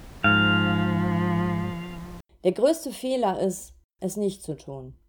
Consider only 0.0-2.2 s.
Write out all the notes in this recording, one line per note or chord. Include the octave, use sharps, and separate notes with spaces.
G#2 F3 F5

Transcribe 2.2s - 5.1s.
Der größte Fehler ist, es nicht zu tun.